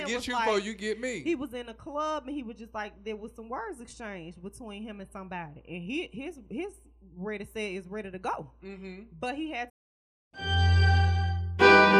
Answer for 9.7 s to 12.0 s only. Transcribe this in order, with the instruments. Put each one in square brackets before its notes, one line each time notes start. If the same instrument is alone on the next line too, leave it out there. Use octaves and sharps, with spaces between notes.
[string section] F2 G4 G6
[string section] G3 D#4 A4 [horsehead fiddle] G4 B4